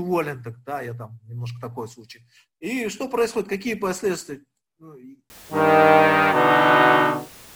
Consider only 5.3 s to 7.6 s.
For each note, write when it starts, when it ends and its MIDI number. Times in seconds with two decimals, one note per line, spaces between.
5.53 6.32 43
5.53 6.32 51
6.33 7.19 47
6.33 7.19 50
6.33 7.19 52
6.33 7.19 63
6.33 7.19 66